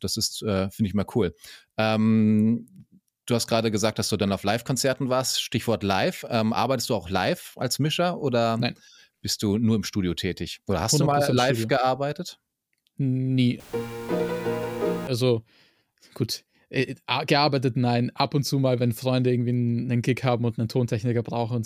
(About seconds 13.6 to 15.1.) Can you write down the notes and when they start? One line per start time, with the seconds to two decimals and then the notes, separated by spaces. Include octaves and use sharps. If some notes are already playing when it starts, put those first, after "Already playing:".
13.73 A#2 A#4
14.09 F3 A#3 D#4 B4
14.19 A#4
14.29 B4
14.45 A#2 A#4
14.63 A#4
14.81 F3 A#3 D#4 G#4